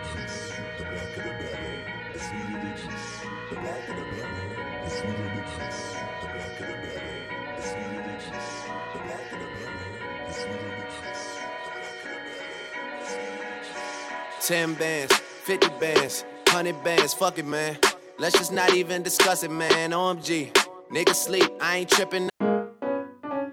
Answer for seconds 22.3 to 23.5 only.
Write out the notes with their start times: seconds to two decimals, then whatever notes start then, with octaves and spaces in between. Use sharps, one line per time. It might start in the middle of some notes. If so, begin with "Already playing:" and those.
22.40 G#3 A#3
22.82 B3 C#4
23.23 D4
23.31 C#4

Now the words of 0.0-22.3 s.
juice. The black of the berry is really the juice. The black of the berry is really the juice. The black of the berry is really the juice. The black of the berry is really the juice. Ten bands, fifty bands, hundred bands, fuck it, man. Let's just not even discuss it, man. OMG. nigga sleep, I ain't trippin',